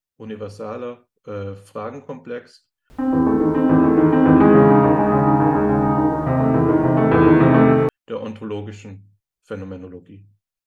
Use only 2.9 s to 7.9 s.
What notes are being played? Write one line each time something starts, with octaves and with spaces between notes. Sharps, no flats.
C4
E2
A3
D#3
C4
E2
A3
D#3
C4
E2
G#3
C#3
D#4
D#2
G#3
C#3
D#4
D#2
G#3
C#3
D#4
D#2
D#3
C3
A3
E2
D#3
C3
A3
E2
D#3
C3
A3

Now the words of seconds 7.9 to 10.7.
der ontologischen Phänomenologie.